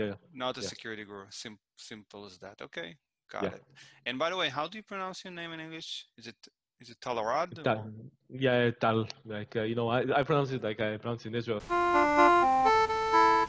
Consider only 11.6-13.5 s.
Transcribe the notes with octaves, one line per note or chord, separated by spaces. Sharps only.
F4
D4
F4
C4
A4
A4
E4